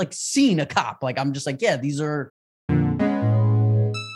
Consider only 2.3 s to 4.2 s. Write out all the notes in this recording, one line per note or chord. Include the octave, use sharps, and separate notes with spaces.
F2 A#2 D3
G#3 B3 C#4
A2
E6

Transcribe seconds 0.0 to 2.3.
like seen a cop. Like, I'm just like, yeah, these are